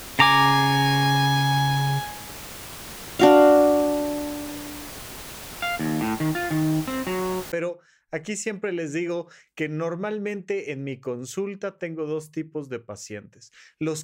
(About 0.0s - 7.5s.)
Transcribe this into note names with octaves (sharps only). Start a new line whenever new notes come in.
C#3 G#5 A#5 D6
D4 F#4 F5
F5
D#2
A2
D#3
F4
D#3
C4
F#3